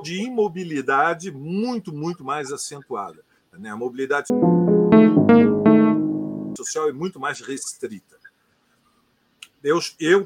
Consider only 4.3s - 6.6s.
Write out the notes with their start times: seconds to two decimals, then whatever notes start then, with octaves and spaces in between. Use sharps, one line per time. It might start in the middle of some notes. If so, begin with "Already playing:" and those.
Already playing: G#3 B3
4.42 F3
4.67 G#3
4.92 D#3 A3
5.17 G#1
5.29 A#3
5.41 G#3
5.66 D#3 A3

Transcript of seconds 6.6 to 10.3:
social é muito mais restrita. Eu, eu,